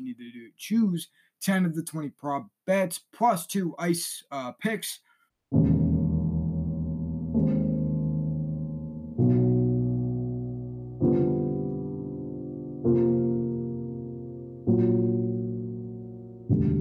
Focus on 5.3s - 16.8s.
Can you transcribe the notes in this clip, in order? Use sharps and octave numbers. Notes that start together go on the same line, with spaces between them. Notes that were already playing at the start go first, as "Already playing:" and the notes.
E1 D#2 C#3
D#2 D#3 G#3 C4
B1 B2 F#3
F2 D3 G3 B3 D4
F2 C3 F3 A#3
A#1 A#2 F#3
E1 D2 D3 G3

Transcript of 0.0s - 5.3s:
You need to do choose 10 of the 20 prop bets plus two ice uh, picks,